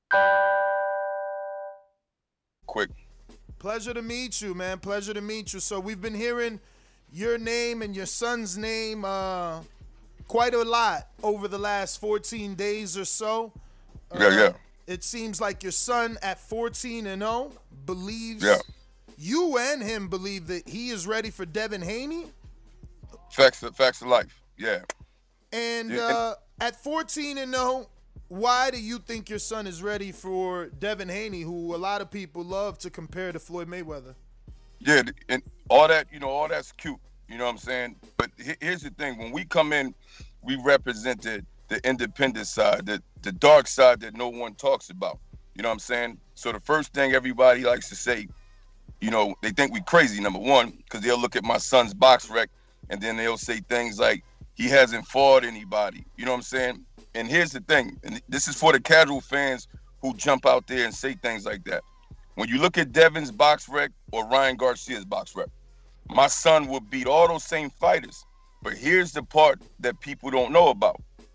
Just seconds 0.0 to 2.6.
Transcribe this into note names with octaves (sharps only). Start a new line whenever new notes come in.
D5 G5 B5 F#6 G6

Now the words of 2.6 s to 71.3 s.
quick. Pleasure to meet you, man. Pleasure to meet you. So we've been hearing your name and your son's name uh, quite a lot over the last 14 days or so. Yeah, yeah. It seems like your son at 14 and 0 believes Yeah. you and him believe that he is ready for Devin Haney. Facts of facts of life. Yeah. And Yeah. uh, at 14 and 0, why do you think your son is ready for Devin Haney, who a lot of people love to compare to Floyd Mayweather? Yeah, and all that, you know, all that's cute. You know what I'm saying? But he- here's the thing: when we come in, we represented the independent side, the the dark side that no one talks about. You know what I'm saying? So the first thing everybody likes to say, you know, they think we crazy. Number one, because they'll look at my son's box rec, and then they'll say things like he hasn't fought anybody. You know what I'm saying? And here's the thing, and this is for the casual fans who jump out there and say things like that. When you look at Devin's box rec or Ryan Garcia's box rec, my son will beat all those same fighters. But here's the part that people don't know about.